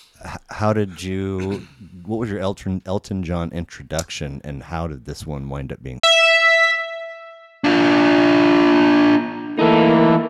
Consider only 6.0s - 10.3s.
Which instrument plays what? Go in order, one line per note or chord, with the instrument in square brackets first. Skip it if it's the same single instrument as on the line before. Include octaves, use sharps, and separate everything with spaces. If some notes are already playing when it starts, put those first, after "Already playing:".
[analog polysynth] E5
[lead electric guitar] D4 F4
[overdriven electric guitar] E3 D#4 [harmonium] A3 E4 A4 [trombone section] A#3